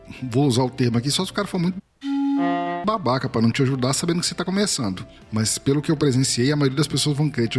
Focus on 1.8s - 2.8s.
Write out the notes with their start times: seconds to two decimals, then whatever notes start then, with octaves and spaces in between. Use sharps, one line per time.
2.02 C#4
2.39 F3